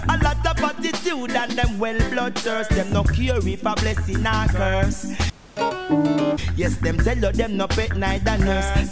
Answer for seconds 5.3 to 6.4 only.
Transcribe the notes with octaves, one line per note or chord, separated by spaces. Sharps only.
G#3 C#4 A#4
F#4
D#3 D4
A3
G3 C4 G#4